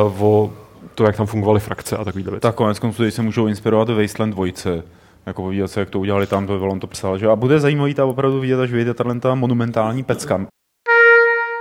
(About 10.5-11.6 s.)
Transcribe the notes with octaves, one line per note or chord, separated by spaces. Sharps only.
A#4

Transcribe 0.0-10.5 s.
o to, jak tam fungovaly frakce a takovýhle věci. Tak konec konců se můžou inspirovat Wasteland 2, jako podívat se, jak to udělali tam, to on to psal, že? A bude zajímavý ta opravdu vidět, až vyjde ta monumentální pecka.